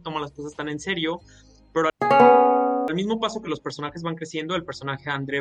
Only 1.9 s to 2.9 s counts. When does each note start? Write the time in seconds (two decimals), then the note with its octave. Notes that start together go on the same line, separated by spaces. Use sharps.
2.01 G#4
2.11 C#4
2.20 B3